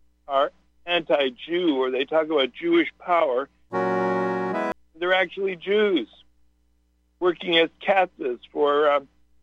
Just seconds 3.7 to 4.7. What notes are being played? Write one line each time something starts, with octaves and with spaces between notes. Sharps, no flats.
A#2 F#3 C#4 F#4 A#4
G#3 B3 E4 B4 E5